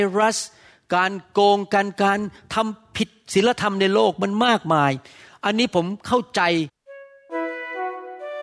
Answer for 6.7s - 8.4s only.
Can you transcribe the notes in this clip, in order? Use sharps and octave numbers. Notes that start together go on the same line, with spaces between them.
C#5
E4 B4
F#4
D5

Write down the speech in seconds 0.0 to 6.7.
รัสการโกงการการทำผิดศีลธรรมในโลกมันมากมายอันนี้ผมเข้าใจ